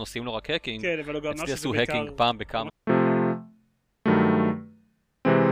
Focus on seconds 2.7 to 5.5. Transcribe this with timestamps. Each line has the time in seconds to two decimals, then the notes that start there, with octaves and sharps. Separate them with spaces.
2.87 C3 F3 A3
4.06 G2 D#3 F#3 A3
5.25 C3 E3 G#3 C4